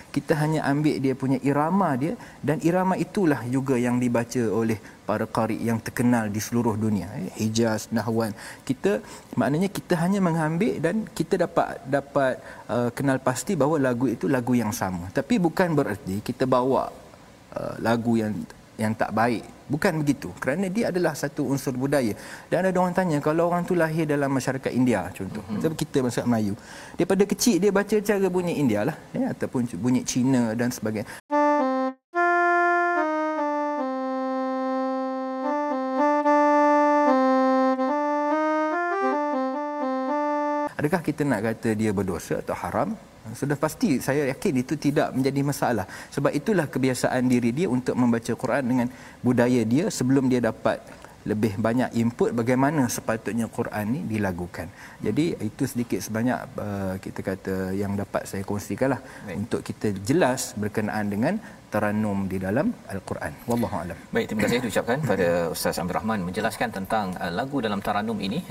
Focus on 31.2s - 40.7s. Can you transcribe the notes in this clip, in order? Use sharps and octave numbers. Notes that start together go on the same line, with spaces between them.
D4
C4
F4
D#4
D4
C4
D4
C4
D4
D4
C4
C4
D4
D#4
F4
G4
C4
D4
C4
D4
C4
D4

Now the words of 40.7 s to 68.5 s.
Adakah kita nak kata dia berdosa atau haram? Sudah pasti saya yakin itu tidak menjadi masalah. Sebab itulah kebiasaan diri dia untuk membaca Quran dengan budaya dia sebelum dia dapat lebih banyak input bagaimana sepatutnya Quran ni dilagukan. Jadi itu sedikit sebanyak uh, kita kata yang dapat saya kongsikanlah untuk kita jelas berkenaan dengan taranum di dalam al-Quran. Wallahu alam. Baik, terima kasih diucapkan pada Ustaz Abdul Rahman menjelaskan tentang uh, lagu dalam taranum ini